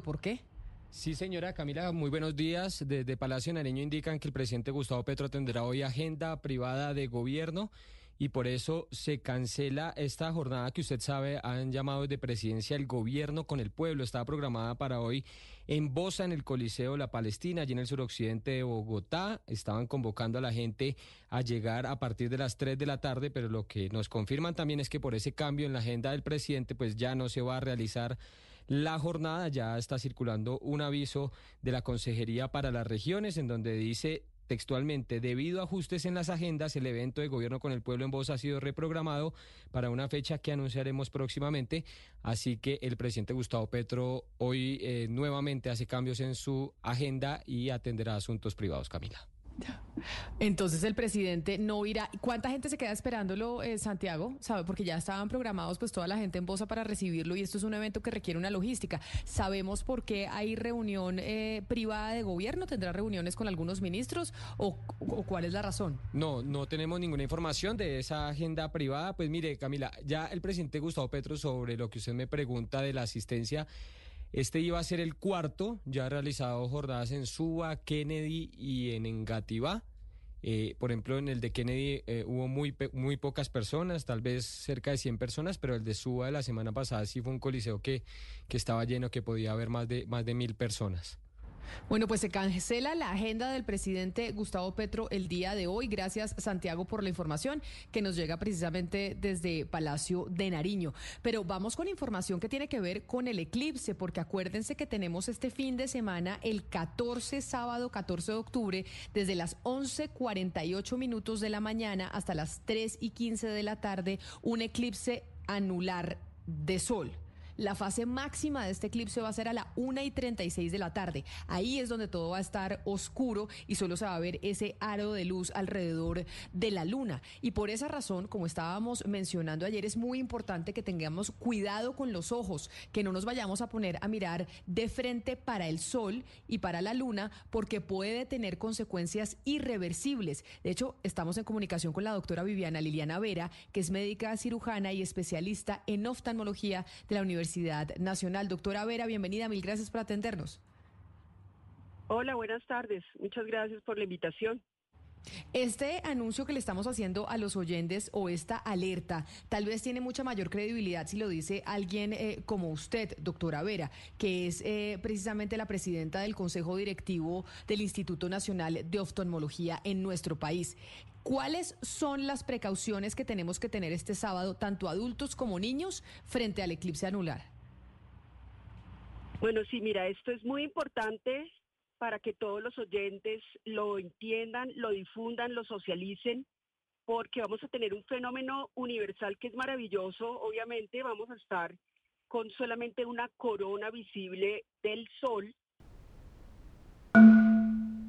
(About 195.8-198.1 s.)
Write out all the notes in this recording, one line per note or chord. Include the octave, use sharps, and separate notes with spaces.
A3